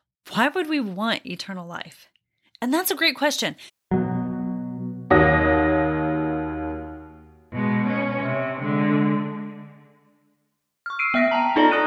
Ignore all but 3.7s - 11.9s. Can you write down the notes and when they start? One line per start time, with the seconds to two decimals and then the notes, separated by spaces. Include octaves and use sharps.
3.91 B2 F#3
5.10 D#2 F#4 C#5 D#6 A#6
7.53 B2 G#3
7.88 C#4
8.20 C3
8.61 D3 G#3
10.86 C#6 F6
10.99 E6 C7 D7 D#7
11.14 B3 E5 F6 A#6 B6
11.31 G5 A5 A#5
11.56 D#4 F4 A4 D5 D#5 A#5
11.71 D5 D#6 F#6 D#7